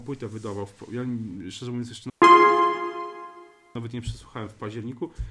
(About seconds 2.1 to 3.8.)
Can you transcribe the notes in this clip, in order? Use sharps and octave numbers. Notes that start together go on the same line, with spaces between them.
F4 G#4 C6